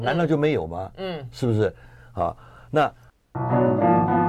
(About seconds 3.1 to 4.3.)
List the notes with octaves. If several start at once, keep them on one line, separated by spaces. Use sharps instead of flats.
B1
B2 F#3 B3 D4
G#2
F3 A#3 D4
G#1
F3 B3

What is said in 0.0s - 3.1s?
嗯、难道就没有吗？嗯，是不是？啊，那